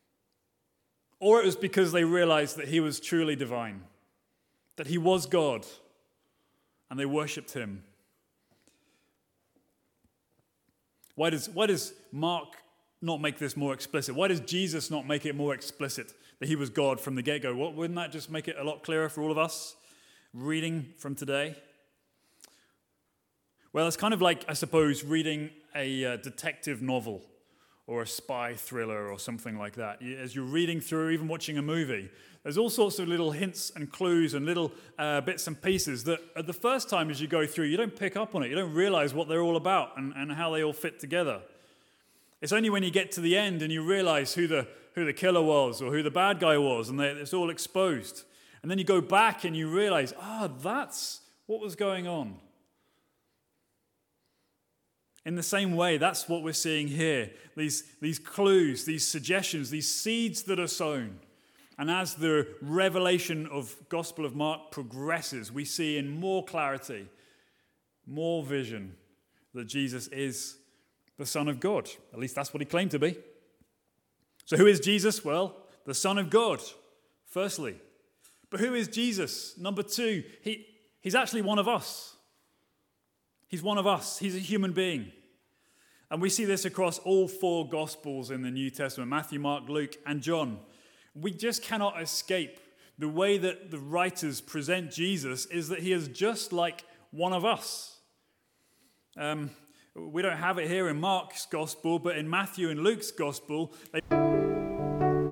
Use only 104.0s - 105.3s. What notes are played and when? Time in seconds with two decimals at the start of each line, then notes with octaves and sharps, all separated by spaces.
104.11 D3 E4
104.33 G3
104.55 G3
104.78 D3
105.00 D3 F#4